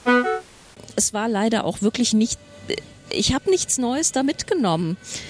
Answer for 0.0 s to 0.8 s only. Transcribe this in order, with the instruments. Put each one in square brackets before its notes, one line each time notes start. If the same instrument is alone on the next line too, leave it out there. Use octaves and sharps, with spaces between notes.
[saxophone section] B3
F#4 A4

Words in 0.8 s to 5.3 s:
es war leider auch wirklich nicht. Ich habe nichts Neues da mitgenommen.